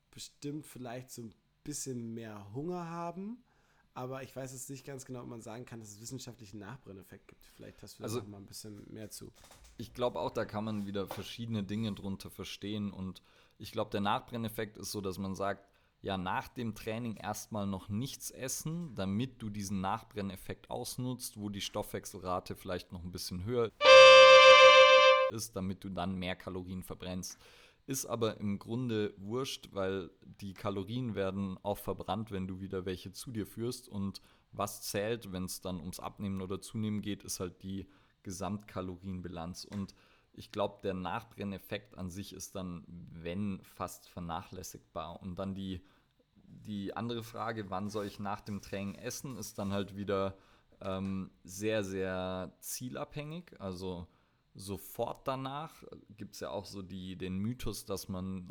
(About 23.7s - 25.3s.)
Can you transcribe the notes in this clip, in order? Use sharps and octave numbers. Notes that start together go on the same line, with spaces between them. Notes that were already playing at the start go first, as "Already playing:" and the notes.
C5 D5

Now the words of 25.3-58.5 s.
ist, damit du dann mehr Kalorien verbrennst. Ist aber im Grunde wurscht, weil die Kalorien werden auch verbrannt, wenn du wieder welche zu dir führst. Und was zählt, wenn es dann ums Abnehmen oder Zunehmen geht, ist halt die Gesamtkalorienbilanz. Und ich glaube, der Nachbrenneffekt an sich ist dann, wenn, fast vernachlässigbar. Und dann die die andere Frage, wann soll ich nach dem Training essen, ist dann halt wieder ähm, sehr, sehr zielabhängig. Also sofort danach gibt es ja auch so die, den Mythos, dass man